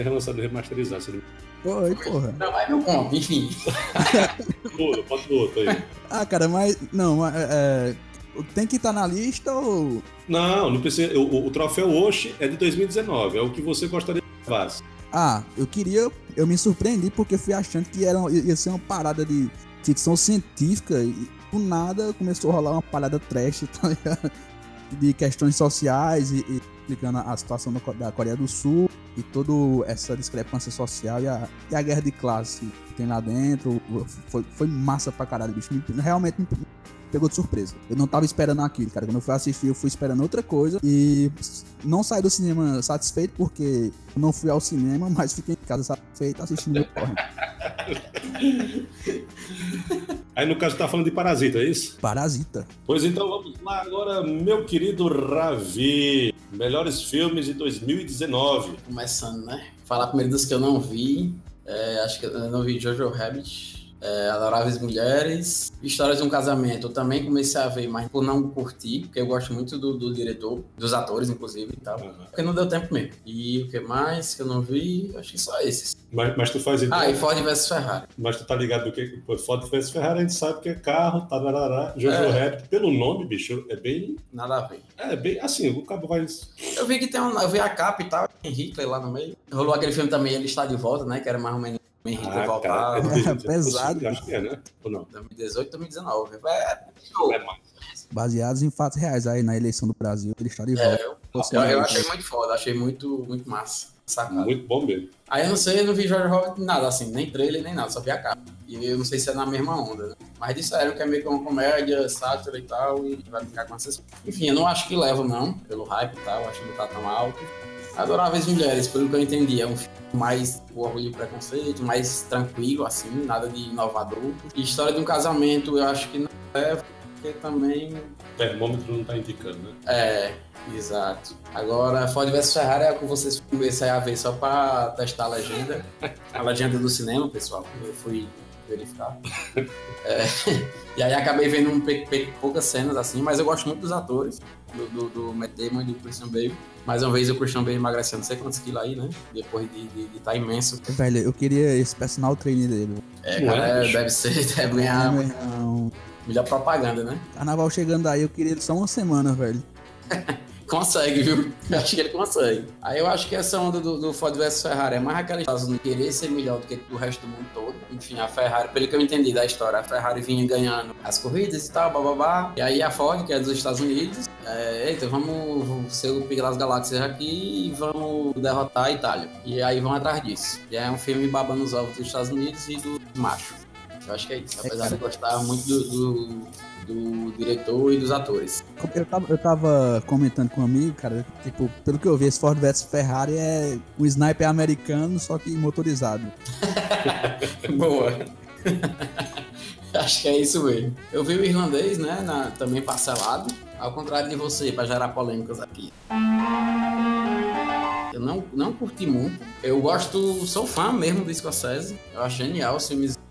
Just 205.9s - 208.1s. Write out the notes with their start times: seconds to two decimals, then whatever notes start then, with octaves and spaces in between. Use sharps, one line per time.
206.10 A3 G5 A5
206.39 A#3 A#5 C6
206.53 F#5 G#5
206.68 F5 G5
206.82 F5 G5
206.97 A#3
207.25 G#3 F#5 G#5
207.43 G#5
207.54 D4 G5 A5
207.69 F#5 G#5
207.83 A#5 C6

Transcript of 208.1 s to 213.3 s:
Eu não, não curti muito. Eu gosto, sou fã mesmo do Scorsese. Eu acho genial os filmes,